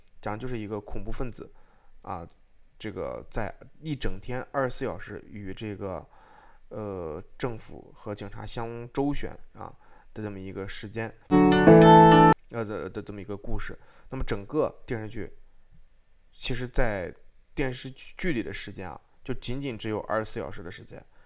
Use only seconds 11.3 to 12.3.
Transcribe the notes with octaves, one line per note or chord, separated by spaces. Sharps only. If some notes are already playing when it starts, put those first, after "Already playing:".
Already playing: D3 F#3 F#4
D4
E3 A3
A4
D4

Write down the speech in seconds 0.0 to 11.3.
讲的就是一个恐怖分子啊，这个在一整天二十四小时与这个。呃，政府和警察相周旋啊的这么一个时间，